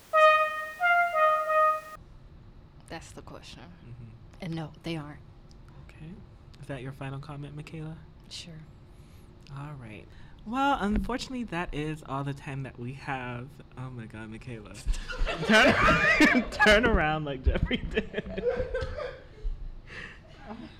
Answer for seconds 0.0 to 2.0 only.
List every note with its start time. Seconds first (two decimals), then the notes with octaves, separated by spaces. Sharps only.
0.14 D#5
0.81 F5
1.13 D#5
1.46 D#5